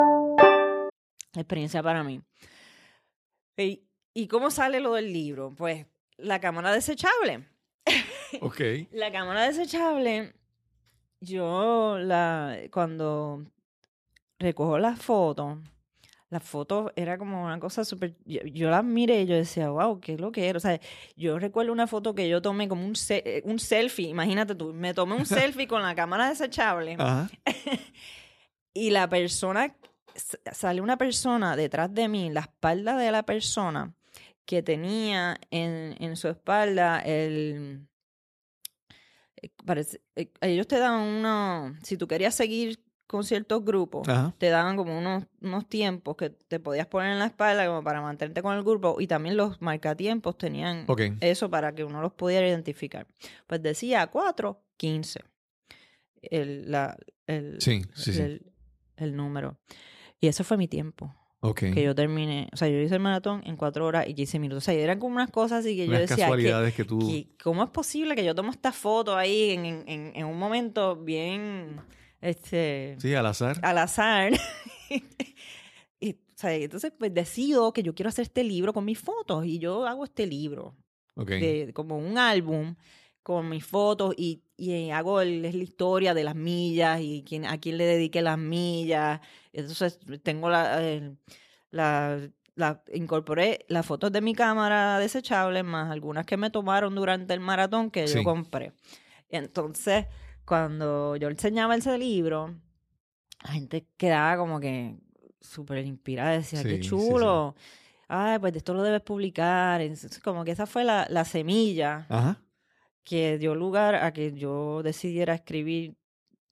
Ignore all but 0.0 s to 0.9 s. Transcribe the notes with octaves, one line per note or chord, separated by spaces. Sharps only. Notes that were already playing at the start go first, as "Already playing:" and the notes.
Already playing: D4
G4 D5 A5